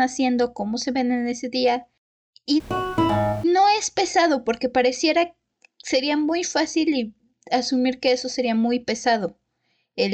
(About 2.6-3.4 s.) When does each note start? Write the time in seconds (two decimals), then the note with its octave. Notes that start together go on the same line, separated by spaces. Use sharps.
2.71 F#4
2.98 E4
3.09 G#2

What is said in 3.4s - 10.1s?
no es pesado, porque pareciera sería muy fácil y asumir que eso sería muy pesado. El